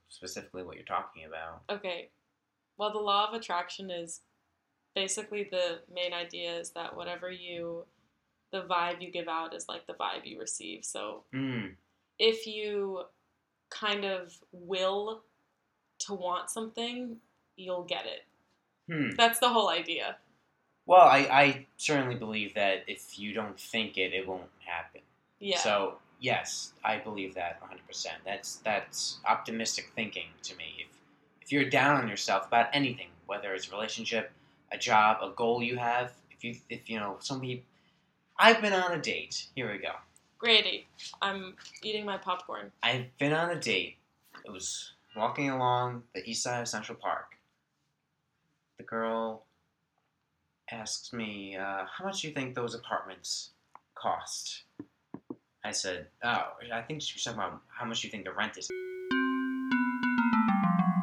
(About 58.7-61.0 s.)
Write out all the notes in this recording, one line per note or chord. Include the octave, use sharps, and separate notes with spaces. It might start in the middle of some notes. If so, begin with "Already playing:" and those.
Already playing: F#4
C4
B3
B3
A#3
A3
G3
F3
F#3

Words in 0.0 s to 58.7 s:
specifically what you're talking about. Okay. Well, the law of attraction is basically the main idea is that whatever you, the vibe you give out is like the vibe you receive. So Mm. if you kind of will to want something, you'll get it. Hmm. That's the whole idea. Well, I, I certainly believe that if you don't think it, it won't happen. Yeah. So yes, I believe that 100. percent That's that's optimistic thinking to me. If if you're down on yourself about anything, whether it's a relationship, a job, a goal you have, if you if you know some people, I've been on a date. Here we go. Grady, I'm eating my popcorn. I've been on a date. It was walking along the east side of Central Park. The girl asks me, uh, "How much do you think those apartments cost?" I said, "Oh, I think she was talking about how much you think the rent is."